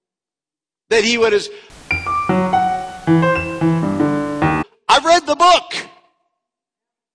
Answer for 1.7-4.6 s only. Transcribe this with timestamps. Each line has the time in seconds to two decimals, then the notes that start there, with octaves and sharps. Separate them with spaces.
1.91 D7
2.06 D6
2.29 F#3
2.53 F#5
3.07 E3
3.22 C5
3.36 E7
3.61 E3
3.82 G2
4.00 D3
4.42 D#2